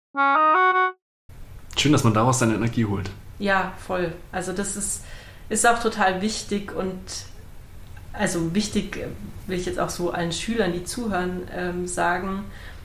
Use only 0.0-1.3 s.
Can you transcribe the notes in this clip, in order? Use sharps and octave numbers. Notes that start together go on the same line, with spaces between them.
C#4
D#4
F#4
F#4